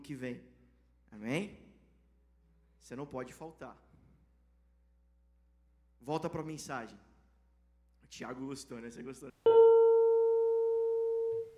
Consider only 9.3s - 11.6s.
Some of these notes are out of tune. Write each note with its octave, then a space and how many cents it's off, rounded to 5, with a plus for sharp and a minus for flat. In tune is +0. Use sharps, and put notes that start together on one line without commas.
A#4 -40